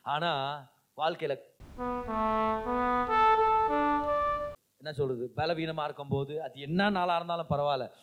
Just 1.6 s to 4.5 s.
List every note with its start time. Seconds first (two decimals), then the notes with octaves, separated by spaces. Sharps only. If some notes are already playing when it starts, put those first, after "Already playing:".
1.78 B3
2.09 A3
2.66 B3
3.08 A4
3.37 A4
3.69 D4
4.06 D5